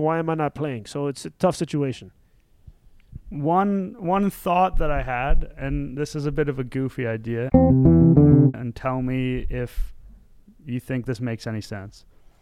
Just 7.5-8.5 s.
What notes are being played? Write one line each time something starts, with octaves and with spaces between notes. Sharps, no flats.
E2 C4
C3
E2 E3
C3
E2 D3
C3